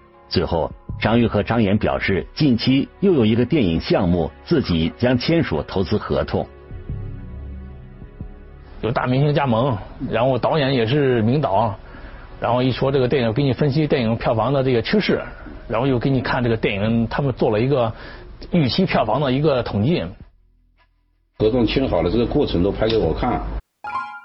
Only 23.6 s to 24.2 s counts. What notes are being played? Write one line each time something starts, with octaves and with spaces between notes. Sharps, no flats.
G#5 B5 C6 F6 D7